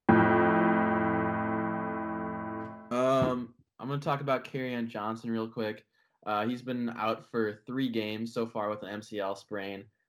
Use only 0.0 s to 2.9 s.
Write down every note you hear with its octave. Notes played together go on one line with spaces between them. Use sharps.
F2 A2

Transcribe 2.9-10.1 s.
Um, I'm going to talk about Kerryon Johnson real quick. Uh, he's been out for three games so far with an MCL sprain.